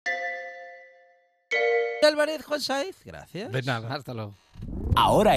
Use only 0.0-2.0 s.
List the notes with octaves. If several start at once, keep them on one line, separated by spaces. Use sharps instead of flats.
C5 F5 A6 B6
A#4 D5 F5 B6 C#7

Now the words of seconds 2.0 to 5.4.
Álvarez, Juan Saiz, gracias. De nada. Hasta luego. Ahora